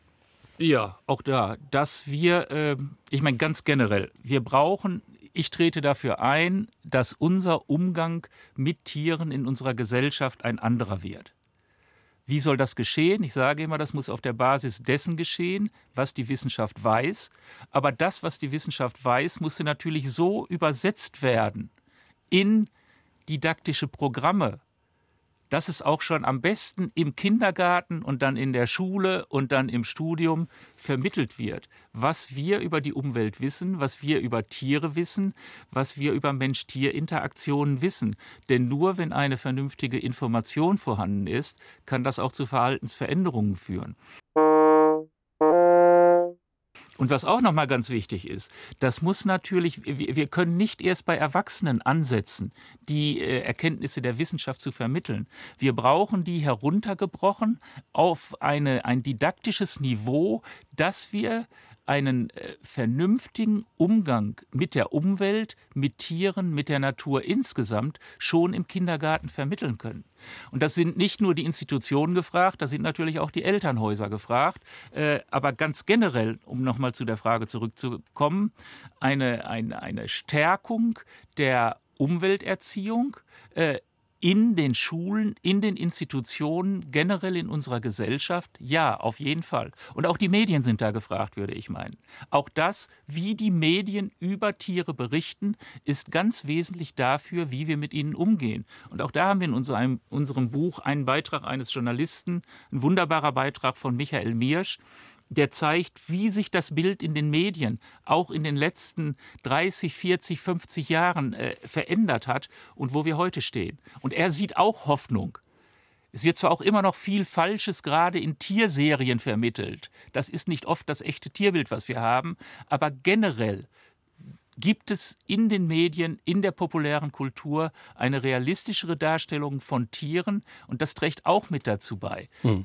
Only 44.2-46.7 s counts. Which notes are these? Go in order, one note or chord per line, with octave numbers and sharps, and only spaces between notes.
D#3
D#3
F3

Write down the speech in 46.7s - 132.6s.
Und was auch nochmal ganz wichtig ist, das muss natürlich, wir können nicht erst bei Erwachsenen ansetzen, die äh, Erkenntnisse der Wissenschaft zu vermitteln. Wir brauchen die heruntergebrochen auf eine, ein didaktisches Niveau, dass wir einen äh, vernünftigen Umgang mit der Umwelt, mit Tieren, mit der Natur insgesamt schon im Kindergarten vermitteln können. Und das sind nicht nur die Institutionen gefragt, da sind natürlich auch die Elternhäuser gefragt. Äh, aber ganz generell, um nochmal zu der Frage zurückzukommen, eine, eine, eine Stärkung der Umwelterziehung, äh, in den Schulen, in den Institutionen, generell in unserer Gesellschaft? Ja, auf jeden Fall. Und auch die Medien sind da gefragt, würde ich meinen. Auch das, wie die Medien über Tiere berichten, ist ganz wesentlich dafür, wie wir mit ihnen umgehen. Und auch da haben wir in unserem, unserem Buch einen Beitrag eines Journalisten, ein wunderbarer Beitrag von Michael Miersch, der zeigt, wie sich das Bild in den Medien auch in den letzten 30, 40, 50 Jahren äh, verändert hat und wo wir heute stehen. Und er sieht auch Hoffnung. Es wird zwar auch immer noch viel Falsches gerade in Tierserien vermittelt. Das ist nicht oft das echte Tierbild, was wir haben, aber generell gibt es in den Medien, in der populären Kultur eine realistischere Darstellung von Tieren und das trägt auch mit dazu bei, hm.